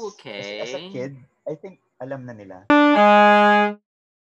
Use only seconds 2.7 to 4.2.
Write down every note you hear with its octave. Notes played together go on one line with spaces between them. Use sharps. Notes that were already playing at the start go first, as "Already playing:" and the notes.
Already playing: D4
G#3